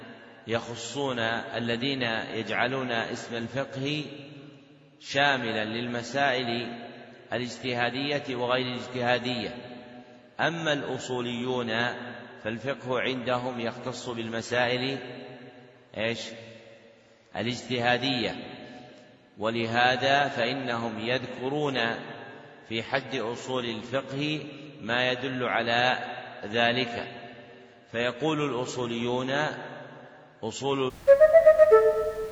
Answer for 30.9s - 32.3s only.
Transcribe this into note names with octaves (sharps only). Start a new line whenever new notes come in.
C#5
D#5
E5
D#5
D#5
A4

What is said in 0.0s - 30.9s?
يخصون الذين يجعلون اسم الفقه شاملا للمسائل الاجتهادية وغير الاجتهادية. أما الأصوليون فالفقه عندهم يختص بالمسائل إيش؟ الاجتهادية. ولهذا فإنهم يذكرون في حد أصول الفقه ما يدل على ذلك. فيقول الأصوليون أصول